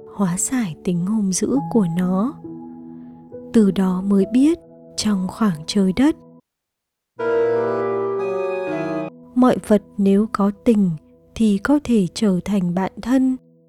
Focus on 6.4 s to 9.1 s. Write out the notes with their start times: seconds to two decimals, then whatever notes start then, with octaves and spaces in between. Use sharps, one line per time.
7.19 A#2 E4 A#4 B4
7.55 G4
8.19 F#3 G#5 D#6
8.67 D#3 E4